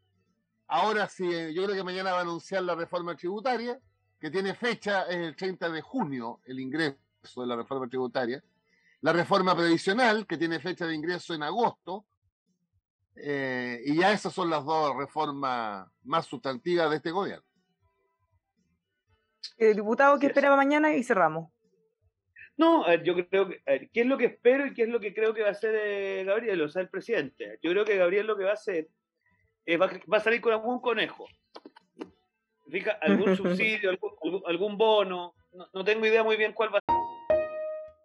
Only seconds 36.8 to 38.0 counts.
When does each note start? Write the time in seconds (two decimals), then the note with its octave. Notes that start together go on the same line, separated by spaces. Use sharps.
36.89 A#5
37.30 D#5